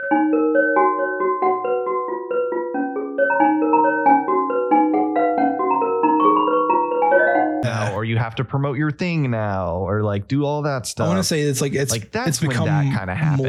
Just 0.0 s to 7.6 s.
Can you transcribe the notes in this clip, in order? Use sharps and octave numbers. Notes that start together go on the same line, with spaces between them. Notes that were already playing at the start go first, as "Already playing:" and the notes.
Already playing: C#5
D#4 G#5
A#4
C#5
F#4 G#5
C#5
F#4
F#4 F#5
B4
F#4
F4
B4
F4
C#4
G#4
C#5
A#5
D#4 G#5
A#4
A#5
C#5
C#4 G#5
F#4
B4
D#4 G#5
G#4 F#5
B4 F5
C#4 F#5
F#4
A#5
A#4
D#4 A#5
C#6
G#4
B5
B4
C#6
F4 A#5
B4
G#5
F4 C#5
D#5
F5
D#4 F#5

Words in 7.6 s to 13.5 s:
now, or you have to promote your thing now, or like do all that stuff. I want to say it's like it's Like, that's it's when become that kinda happened.